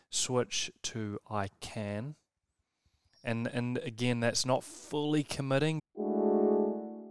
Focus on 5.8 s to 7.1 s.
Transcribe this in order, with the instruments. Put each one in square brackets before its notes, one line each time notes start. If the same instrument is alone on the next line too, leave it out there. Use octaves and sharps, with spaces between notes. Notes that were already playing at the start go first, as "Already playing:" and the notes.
[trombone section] G#3 A3 D4 E4 F#4 G#4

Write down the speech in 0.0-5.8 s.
switch to I can. And and again that's not fully committing,